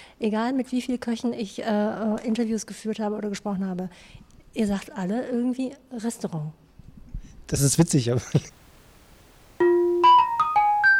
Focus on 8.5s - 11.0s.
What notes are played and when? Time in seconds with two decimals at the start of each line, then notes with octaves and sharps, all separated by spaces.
9.60 F4
10.04 B5
10.18 A#5
10.40 D#6
10.56 G#5
10.84 G6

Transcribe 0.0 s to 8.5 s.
egal mit wie vielen Köchen ich äh, äh Interviews geführt habe oder gesprochen habe, Ihr sagt alle irgendwie Restaurant. Das ist witzig. Ich habe